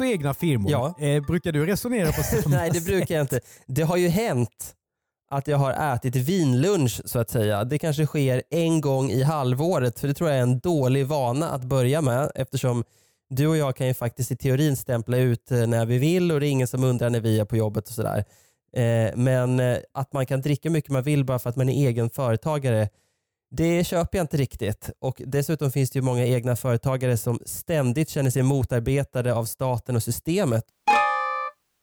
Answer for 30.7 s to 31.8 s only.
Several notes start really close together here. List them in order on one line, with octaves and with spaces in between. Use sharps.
G#5 C5 D5 D#6